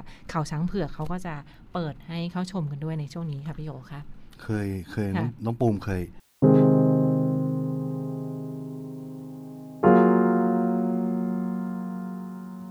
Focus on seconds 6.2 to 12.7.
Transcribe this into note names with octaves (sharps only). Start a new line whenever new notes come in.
C3 D#3 G#3 C4
F#3 A#3 F4 G#4